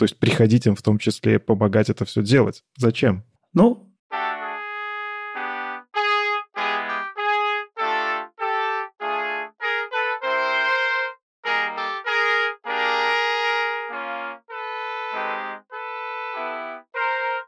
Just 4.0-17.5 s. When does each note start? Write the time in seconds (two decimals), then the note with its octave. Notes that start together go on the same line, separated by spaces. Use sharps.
4.11 A3 D4 F#4 G4 A4
4.42 G#4
5.34 B3 D4 G4
5.95 G#4
6.56 G#3 B3 E4 G4 G#4
6.87 G4
7.17 G#4
7.78 A3 D4 F4 G4 A4
8.39 G4 A4
9.00 A3 D4 F4 G#4
9.61 G#4 A#4
9.92 A4 B4
10.22 C4 E4 G4 A#4 C5
11.44 G3 A#3 D#4 G#4 A#4
11.75 G4 A4
12.06 G#4 A#4
12.66 A#3 D4 G4 G#4 A#4
13.89 A#3 C#4 F4
14.50 A4 B4
15.11 G#3 C4 D#4 G4
15.72 A4 B4
16.34 B3 E4 G4
16.95 A#4 C5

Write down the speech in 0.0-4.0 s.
есть приходить им в том числе помогать это все делать. Зачем? Ну,